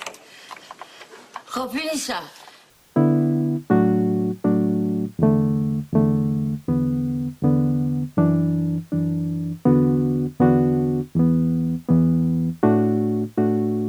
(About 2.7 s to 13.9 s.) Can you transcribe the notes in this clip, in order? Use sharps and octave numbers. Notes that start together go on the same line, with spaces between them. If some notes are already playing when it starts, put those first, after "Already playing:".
D3 B3 E4
A2 F#3 A3 D4 F#4
A2 F#3 A3 D4 F#4
E2 D3 A3
E2 D3 A3
E2 D3 B3
E2 D3 B3
F#2 E3 D4
F#2 E3 D4
E2 D3 B3 D4 F#4
E2 D3 B3 D4 F#4
E2 E3 B3
E2 E3 B3
A2 A3 D4 F#4
A2 A3 D4 F#4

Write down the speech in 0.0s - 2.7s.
Copinsa,